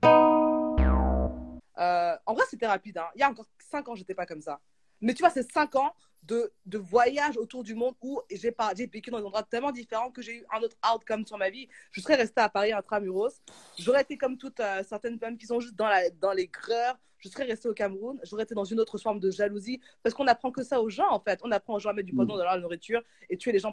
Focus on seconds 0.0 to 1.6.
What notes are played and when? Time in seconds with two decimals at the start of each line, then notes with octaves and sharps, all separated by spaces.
0.03 B3 D#4
0.78 C2